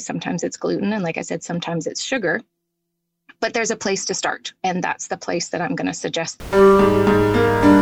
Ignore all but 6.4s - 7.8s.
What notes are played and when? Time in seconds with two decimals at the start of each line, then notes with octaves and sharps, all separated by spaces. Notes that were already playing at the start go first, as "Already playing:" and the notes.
6.53 G3 G4
6.79 G#2
7.07 G#2
7.34 A#3
7.62 G3 D4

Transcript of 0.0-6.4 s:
Sometimes it's gluten, and like I said, sometimes it's sugar but there's a place to start and that's the place that i'm going to suggest